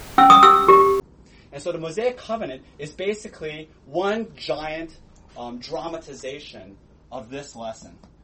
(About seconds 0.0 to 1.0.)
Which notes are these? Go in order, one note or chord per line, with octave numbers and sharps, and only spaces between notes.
C#4 E6
D#6
G4 E6
G4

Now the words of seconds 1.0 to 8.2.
And so the Mosaic covenant is basically one giant um, dramatization of this lesson